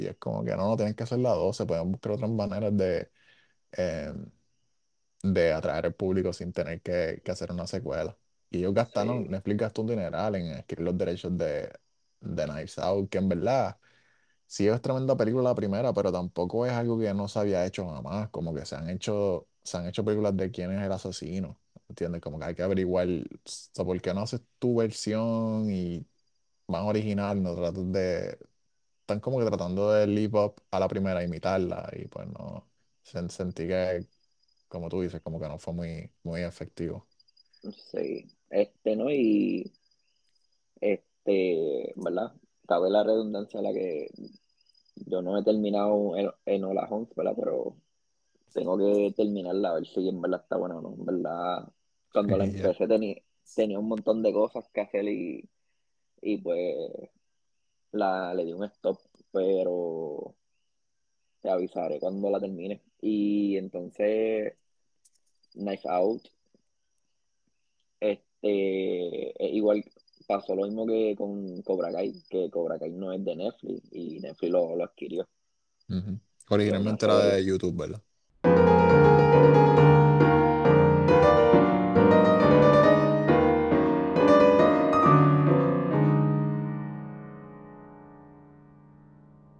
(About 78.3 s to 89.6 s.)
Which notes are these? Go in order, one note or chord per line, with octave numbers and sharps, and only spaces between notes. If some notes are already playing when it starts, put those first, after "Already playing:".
F2 F3 G#3 B3 B4
A#4
G#4
A#4
D#2 D3 G#3 A#4
G#4
A#4
F#2 D3 G#3 B3 B4
A#4
G#4
G#4
D#2 D3 G#3 A#4
D#2 D#3 A#3 F4 A#4
F2 D3 G#3 D4 A#4
D#2 D#3 A#3 F4 B4
D5
A#4
A#2 F#3 D4 F4
G#2 F#3 B3 D4 A#4
D#5
D#5
D2 D3 G#3 B3 D#4 D5
B4
D5
D5
D3 G#3 D#4 D#5
D#2 D#3 A#3 F4 B4
F#2 D#3 A#3
F#2 D#3 G#3 D4 B4
D5
B4
F#2 D#3 A#3 D4 F4 D#5
D#6
F#2 D3 F#3 D4 F4 D6
F#2 F3 B3 F4
D3 G#3 D#4